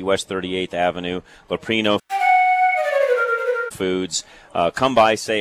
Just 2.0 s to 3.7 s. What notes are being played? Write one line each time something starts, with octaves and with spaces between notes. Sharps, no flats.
G5
F#5
D#5
D5
C#5
C5
B4
A#4
A#4
C5
B4
A#4